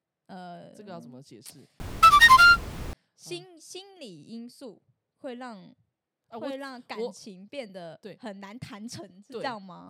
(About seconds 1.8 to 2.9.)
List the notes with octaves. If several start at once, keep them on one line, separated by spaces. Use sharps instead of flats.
E6
D6
A#6
C6
F6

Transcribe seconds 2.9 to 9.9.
心心理因素会让会让感情变得对很难谈成，是对这样吗？